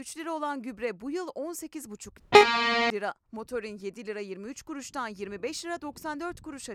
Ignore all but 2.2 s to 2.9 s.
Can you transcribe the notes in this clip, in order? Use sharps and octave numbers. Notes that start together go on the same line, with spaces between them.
A#3 G#4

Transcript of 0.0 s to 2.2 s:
3 lira olan gübre bu yıl 18,5